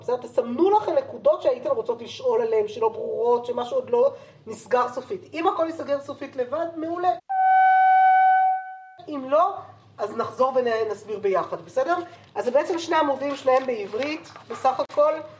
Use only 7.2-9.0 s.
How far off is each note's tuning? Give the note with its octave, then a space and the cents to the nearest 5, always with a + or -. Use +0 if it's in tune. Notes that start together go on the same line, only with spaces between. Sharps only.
F#5 +35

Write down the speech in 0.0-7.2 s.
בסדר? תסמנו לכם נקודות שהייתם רוצות לשאול עליהן, שלא ברורות, שמשהו עוד לא נסגר סופית. אם הכל ייסגר סופית לבד, מעולה.